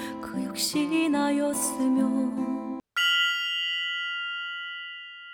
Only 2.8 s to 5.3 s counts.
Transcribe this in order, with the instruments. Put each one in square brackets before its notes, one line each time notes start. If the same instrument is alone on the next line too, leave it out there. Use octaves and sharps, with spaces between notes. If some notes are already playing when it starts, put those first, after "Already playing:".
[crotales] F6 B6 F7 F#7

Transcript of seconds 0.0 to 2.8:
그 역시 나였으며